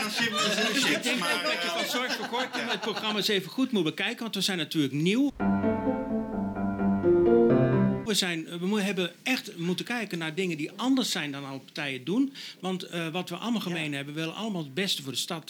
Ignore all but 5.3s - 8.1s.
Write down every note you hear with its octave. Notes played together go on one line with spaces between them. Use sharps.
G2
A3
C4
A3
G2
G2
G2
F3
A#3
C3
G3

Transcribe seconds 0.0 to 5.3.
Aan chips en chips, Ik denk dat je van Zorg voor Gorkum het programma eens even goed moet bekijken. Want we zijn natuurlijk nieuw.